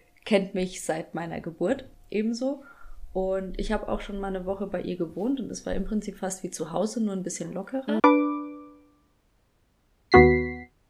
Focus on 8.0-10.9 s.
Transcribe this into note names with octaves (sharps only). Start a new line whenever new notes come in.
D4 B4 D6
D#2 B3 F#4 B6 C7